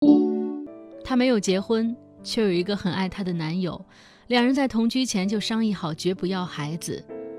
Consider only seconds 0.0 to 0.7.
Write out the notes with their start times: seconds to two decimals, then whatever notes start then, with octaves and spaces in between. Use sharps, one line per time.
0.02 D4
0.05 A3
0.08 F#4